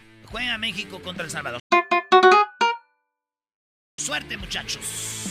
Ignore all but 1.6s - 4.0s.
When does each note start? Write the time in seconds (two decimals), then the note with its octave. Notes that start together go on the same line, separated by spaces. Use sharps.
1.72 F4
1.91 F4
2.12 F#4
2.23 F#4
2.32 G#4
2.61 A#4